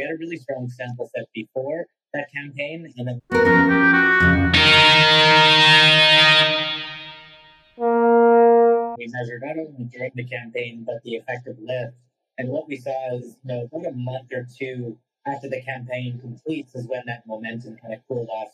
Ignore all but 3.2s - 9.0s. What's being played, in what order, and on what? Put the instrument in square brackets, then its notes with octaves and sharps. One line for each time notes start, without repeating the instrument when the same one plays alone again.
[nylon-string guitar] B3 A#4 [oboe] F#4
[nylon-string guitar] F3 C#4 [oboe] A#4
[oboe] G4
F#4
[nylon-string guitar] F2 C#3
[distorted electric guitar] D#4 A#4
[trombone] A#3